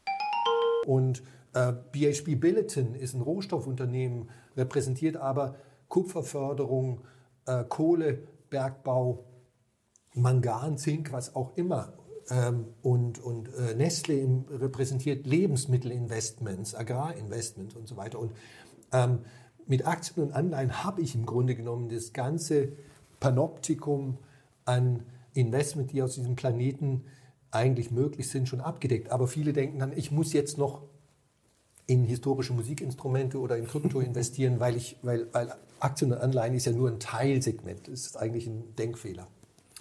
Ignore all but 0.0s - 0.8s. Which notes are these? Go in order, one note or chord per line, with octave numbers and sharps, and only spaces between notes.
G5
G#5
A#5
A#4 C6
A#4